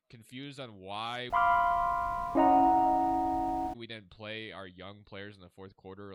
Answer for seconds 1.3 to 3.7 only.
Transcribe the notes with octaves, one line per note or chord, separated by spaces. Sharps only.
F5 B5 C6 D6 F6
C#4 E4 D#5 F#5 A#5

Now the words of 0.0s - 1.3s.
confused on why